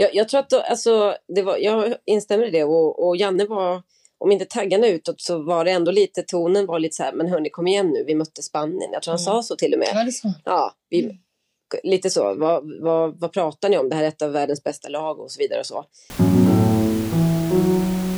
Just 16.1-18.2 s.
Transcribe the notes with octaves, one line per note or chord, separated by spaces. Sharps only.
F#2
B2
A2
E3
F#3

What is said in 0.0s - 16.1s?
Jag, jag, tror att då, alltså, det var, jag instämmer i det och, och Janne var, om inte taggarna utåt så var det ändå lite, tonen var lite så här, men hörni kom igen nu, vi mötte Spanien. Jag tror han mm. sa så till och med. Ja, det så. Ja, vi, mm. lite så, vad, vad, vad pratar ni om? Det här är ett av världens bästa lag och så vidare och så.